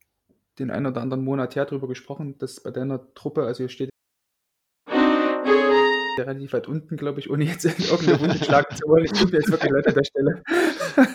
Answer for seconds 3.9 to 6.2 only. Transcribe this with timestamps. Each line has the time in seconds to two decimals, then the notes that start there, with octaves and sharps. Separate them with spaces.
4.91 C4 D4 D#4 F#4
5.44 C4 G#4 A4 C#5
5.73 A#5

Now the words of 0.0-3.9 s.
den einen oder anderen Monat her darüber gesprochen, dass bei deiner Truppe, also ihr steht